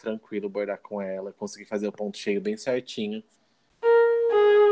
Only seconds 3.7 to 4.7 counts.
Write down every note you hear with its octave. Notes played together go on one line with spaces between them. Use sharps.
A#4
G#4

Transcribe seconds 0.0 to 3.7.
tranquilo bordar com ela. Consegui fazer o ponto cheio bem certinho.